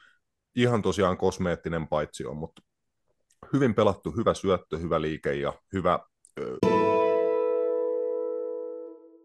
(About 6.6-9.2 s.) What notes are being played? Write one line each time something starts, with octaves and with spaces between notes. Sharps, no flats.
E4 A4 B4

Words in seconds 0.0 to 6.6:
ihan tosiaan kosmeettinen paitsio, mutta hyvin pelattu, hyvä syöttö, hyvä liike ja hyvä,